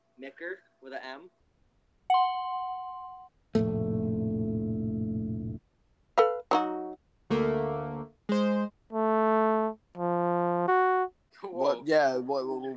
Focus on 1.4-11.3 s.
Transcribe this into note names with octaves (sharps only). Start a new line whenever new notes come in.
F#5 C6
F1 A#1 A2 A3
A4 B4 F5
F#3 D#4 F#4
D2 A3 A#3
G#3 C5
A3
F3
F#4